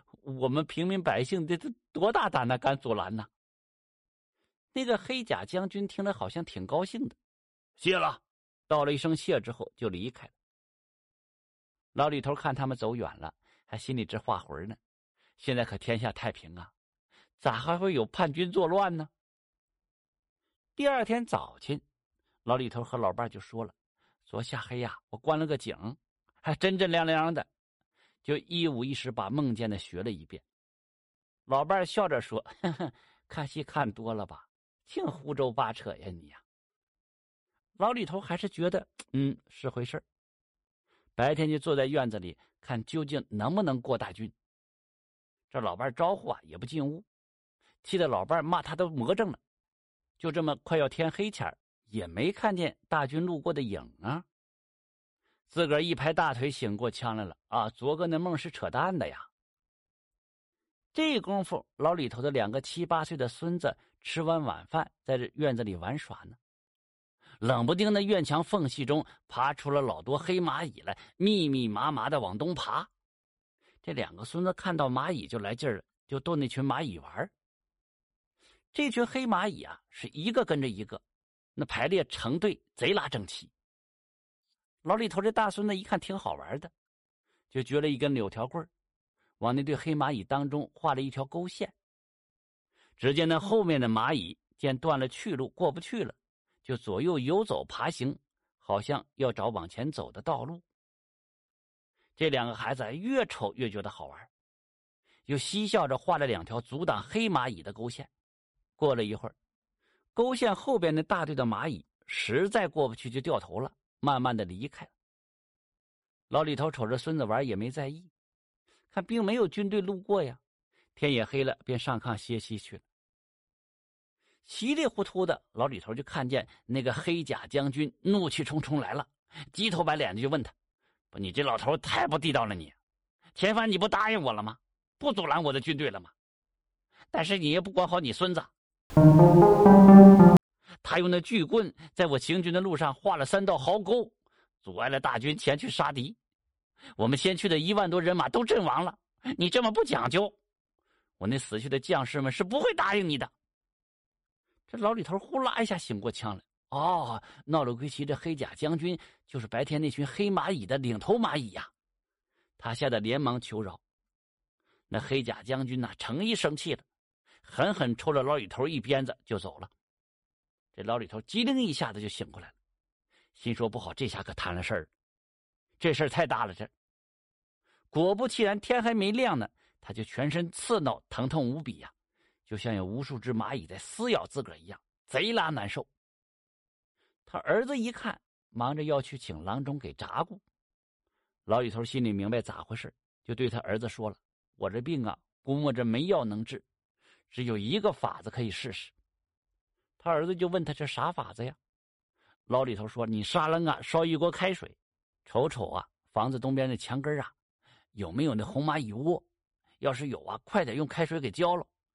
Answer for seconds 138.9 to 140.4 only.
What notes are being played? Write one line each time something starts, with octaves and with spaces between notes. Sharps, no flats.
D#3
F3
G#3
G3
G3
F3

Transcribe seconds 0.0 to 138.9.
我们平民百姓这这多大胆呢？敢阻拦呢？那个黑甲将军听了好像挺高兴的，谢了。道了一声谢之后，就离开了。老李头看他们走远了，还心里直画魂呢。现在可天下太平啊，咋还会有叛军作乱呢？第二天早晨，老李头和老伴就说了：“昨下黑呀，我关了个井，还真真亮亮的，就一五一十把梦见的学了一遍。”老伴笑着说：“呵呵，看戏看多了吧，净胡诌八扯呀你呀。”老李头还是觉得， 嗯，是回事儿白天就坐在院子里看，究竟能不能过大军。这老伴招呼啊，也不进屋，气得老伴骂他都魔怔了。就这么快要天黑前也没看见大军路过的影啊。自个儿一拍大腿，醒过腔来了啊！昨个那梦是扯淡的呀。这功夫，老李头的两个七八岁的孙子吃完晚饭，在这院子里玩耍呢。冷不丁的院墙缝隙中爬出了老多黑蚂蚁来，密密麻麻的往东爬。这两个孙子看到蚂蚁就来劲儿了，就逗那群蚂蚁玩。这群黑蚂蚁啊，是一个跟着一个，那排列成队，贼拉整齐。老李头这大孙子一看挺好玩的，就掘了一根柳条棍往那对黑蚂蚁当中画了一条勾线。只见那后面的蚂蚁见断了去路，过不去了。就左右游走爬行，好像要找往前走的道路。这两个孩子越瞅越觉得好玩，又嬉笑着画了两条阻挡黑蚂蚁的勾线。过了一会儿，勾线后边那大队的蚂蚁实在过不去，就掉头了，慢慢的离开了。老李头瞅着孙子玩，也没在意，看并没有军队路过呀。天也黑了，便上炕歇息去了。稀里糊涂的，老李头就看见那个黑甲将军怒气冲冲来了，急头白脸的就问他：“不，你这老头太不地道了！你前番你不答应我了吗？不阻拦我的军队了吗？但是你也不管好你孙子，